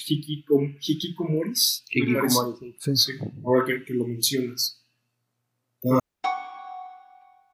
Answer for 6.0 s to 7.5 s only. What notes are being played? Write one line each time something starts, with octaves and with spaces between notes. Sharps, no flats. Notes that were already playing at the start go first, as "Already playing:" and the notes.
F#5 G5 C#6 D6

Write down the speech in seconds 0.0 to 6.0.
hikikomoris. Hikikomoris, sí. sí. Ahora que, que lo mencionas. No,